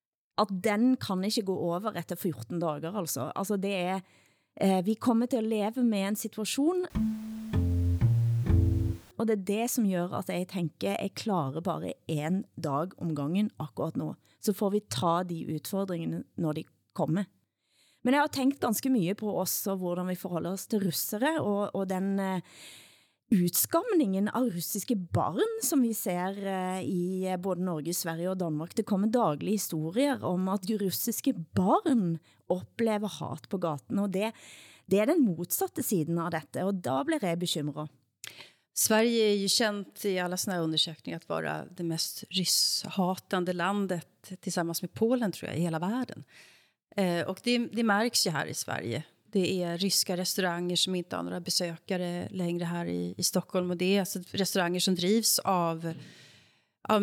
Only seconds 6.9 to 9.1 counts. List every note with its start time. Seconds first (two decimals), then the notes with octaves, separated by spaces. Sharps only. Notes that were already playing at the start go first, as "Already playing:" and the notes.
6.95 A3
7.53 F2
8.01 A#2
8.46 A1 F2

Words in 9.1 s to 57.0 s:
og det er det som gør, at jeg tænker, jeg klarer bare en dag om gangen akkurat nu. Så får vi ta de udfordringene, når de kommer. Men jeg har tænkt ganske mye på oss og hvordan vi forholder oss til russere og, og den, eh, utskamningen av russiske barn, som vi ser eh, i eh, både Norge, Sverige og Danmark. Det kommer daglige historier om at russiske barn oplever hat på gaten, og det, det er den modsatte siden av dette, og da blir jeg bekymret. Sverige är ju känt i alla såna här undersökningar att vara det mest rysshatande landet tillsammans med Polen tror jag i hela världen. Eh, och det, det märks ju här i Sverige. Det är ryska restauranger som inte har några besökare längre här i, i Stockholm. Och det är alltså restauranger som drivs av, av